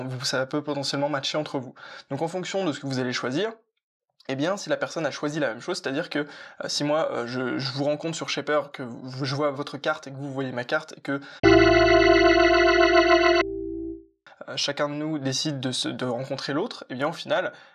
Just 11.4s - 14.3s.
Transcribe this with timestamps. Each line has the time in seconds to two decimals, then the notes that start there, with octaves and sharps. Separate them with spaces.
11.43 A1 E4 F4 G4 E5 F#6